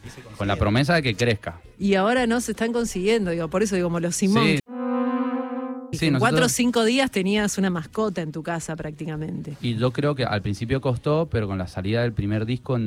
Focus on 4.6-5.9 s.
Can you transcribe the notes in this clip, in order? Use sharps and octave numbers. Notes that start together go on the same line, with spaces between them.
B3 C4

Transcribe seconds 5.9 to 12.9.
Sí, sí, en nosotros- cuatro o cinco días tenías una mascota en tu casa prácticamente. Y yo creo que al principio costó, pero con la salida del primer disco en